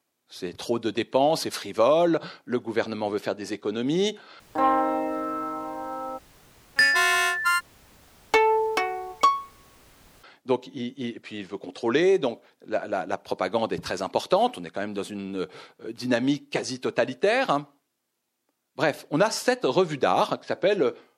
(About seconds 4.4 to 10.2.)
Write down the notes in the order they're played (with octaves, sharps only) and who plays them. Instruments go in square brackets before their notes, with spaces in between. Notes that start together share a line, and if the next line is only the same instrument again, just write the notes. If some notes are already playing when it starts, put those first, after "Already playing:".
[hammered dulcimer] D#3 C4
[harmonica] C#4 [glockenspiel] A6
[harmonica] F#4 F5 C6
C6 F6
[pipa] A4
F#4
C#6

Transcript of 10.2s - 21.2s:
donc il, puis il veut contrôler, donc la, propagande est très importante, on est quand même dans une euh, dynamique quasi totalitaire. Hein. Bref, on a cette revue d'art qui s'appelle